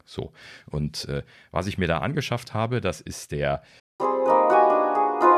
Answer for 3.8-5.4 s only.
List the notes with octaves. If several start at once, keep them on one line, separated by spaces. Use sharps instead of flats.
G3 C4 G#4 C5
A#3 D#4 B4
F#4 G4 G#5
D4
G#4
D#4 F4 B4 C5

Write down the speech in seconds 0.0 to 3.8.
So. Und äh, was ich mir da angeschafft habe, das ist der